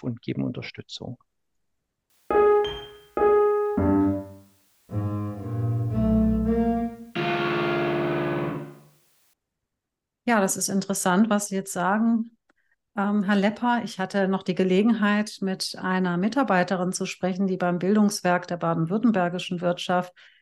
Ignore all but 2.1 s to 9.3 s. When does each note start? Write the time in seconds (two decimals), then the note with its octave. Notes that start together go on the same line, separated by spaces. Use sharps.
2.31 G#4
2.64 G7
3.17 G#4
3.77 G2
4.90 G#2
5.36 G2 A#2
5.89 B1 A3
6.46 A#3
7.16 D2 F4